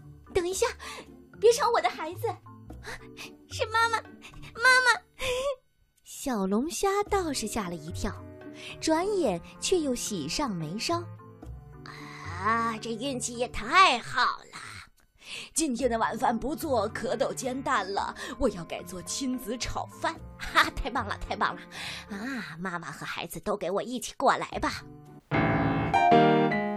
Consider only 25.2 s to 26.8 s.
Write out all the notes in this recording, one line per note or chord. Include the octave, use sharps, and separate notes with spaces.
D#1 A1 D2
F4 D#5 G5 A#5
D#3 G3 A#3 D#5
G#3 B6